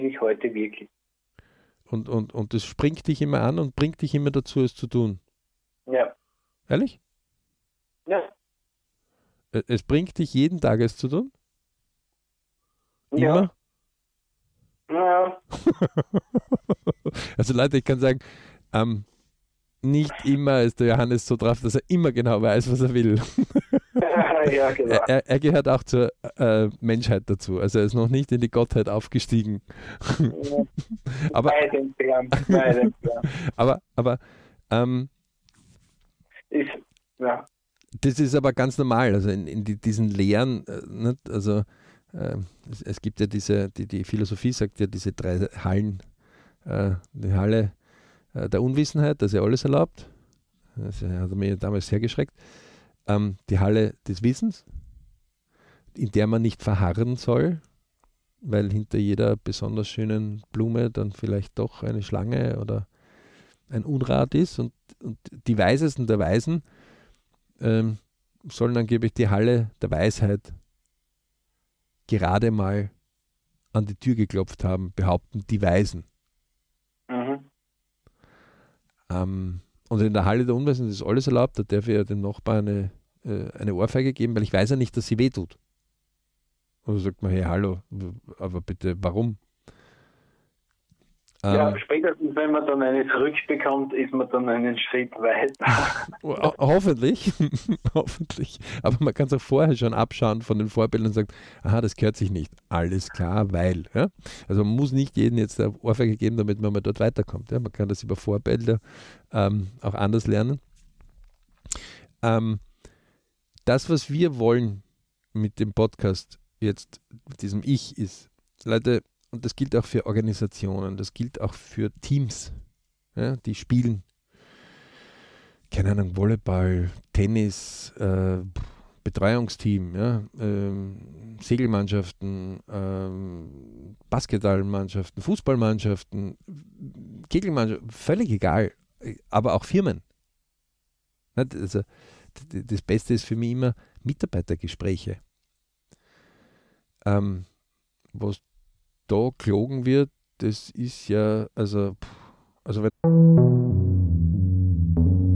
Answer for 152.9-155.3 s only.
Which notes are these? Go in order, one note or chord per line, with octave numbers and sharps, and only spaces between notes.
E3
B2
F#2
E2
G#2
F#2
E2
E2
F#2